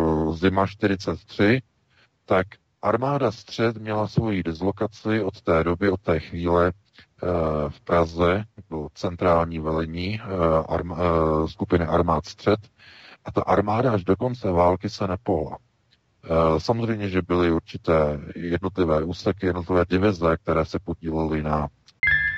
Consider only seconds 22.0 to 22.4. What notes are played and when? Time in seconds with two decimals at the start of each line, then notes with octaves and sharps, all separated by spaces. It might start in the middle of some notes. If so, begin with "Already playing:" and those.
22.03 C7
22.07 G#6
22.11 A6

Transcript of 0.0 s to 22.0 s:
zima 43, tak armáda střed měla svoji dislokaci od té doby, od té chvíle eh, v Praze, bylo centrální velení eh, arma, eh, skupiny armád střed a ta armáda až do konce války se nepohla. Samozřejmě, že byly určité jednotlivé úseky, jednotlivé divize, které se podílely na